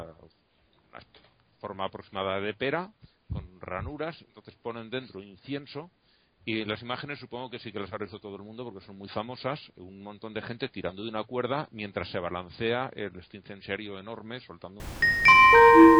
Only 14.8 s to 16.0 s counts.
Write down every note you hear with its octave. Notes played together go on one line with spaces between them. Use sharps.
A#6
C6 A#6 D7
A#4 A#5 G6
E4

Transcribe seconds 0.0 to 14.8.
una forma aproximada de pera, con ranuras. Entonces ponen dentro incienso y las imágenes supongo que sí que las ha visto todo el mundo porque son muy famosas. Un montón de gente tirando de una cuerda mientras se balancea el incensario enorme, soltando